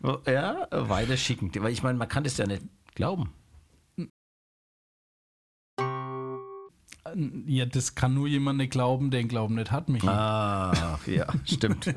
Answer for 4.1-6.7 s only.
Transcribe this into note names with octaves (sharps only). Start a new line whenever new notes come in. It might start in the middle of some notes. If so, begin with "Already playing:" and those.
C3 G4 C#6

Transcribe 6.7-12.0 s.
Ja, das kann nur jemand nicht glauben, der den Glauben nicht hat, Michi. Ach, ja, stimmt.